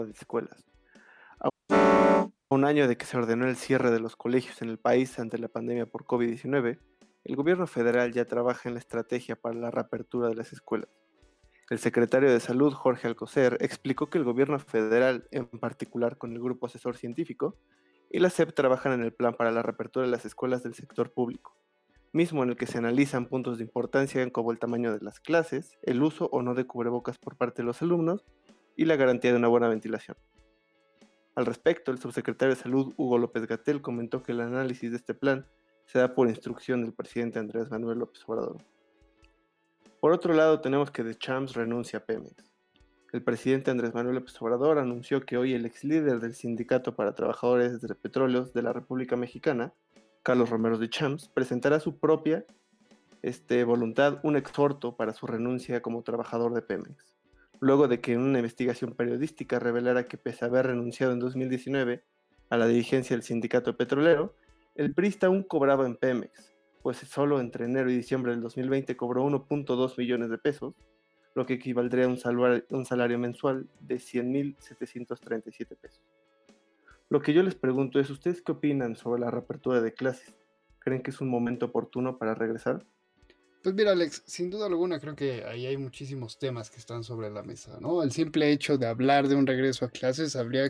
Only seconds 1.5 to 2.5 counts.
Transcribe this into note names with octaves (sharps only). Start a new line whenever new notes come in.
F#3 G3 A3 C#4 D4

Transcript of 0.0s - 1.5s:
de escuelas. A